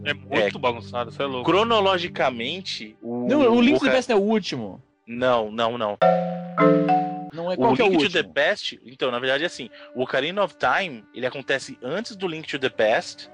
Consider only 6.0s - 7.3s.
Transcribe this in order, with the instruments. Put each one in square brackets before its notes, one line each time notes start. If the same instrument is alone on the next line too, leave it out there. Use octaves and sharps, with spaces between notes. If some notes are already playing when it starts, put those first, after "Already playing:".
[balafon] F3 C5 C#5 E5 F#5
E3 F#3 D4 A4 C5
F#5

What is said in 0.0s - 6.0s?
Assim, é muito é, bagunçado, você é louco. Cronologicamente, o. Não, o Link o, to the Past é o último. Não, não, não.